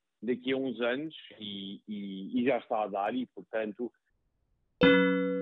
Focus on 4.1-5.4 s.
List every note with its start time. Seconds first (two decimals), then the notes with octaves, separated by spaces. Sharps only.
4.81 F#3 C#4 B4